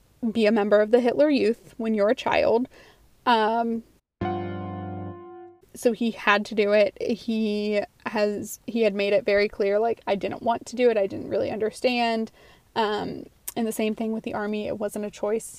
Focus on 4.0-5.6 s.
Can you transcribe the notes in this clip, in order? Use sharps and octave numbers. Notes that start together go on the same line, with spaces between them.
G2 F3 F4 F#5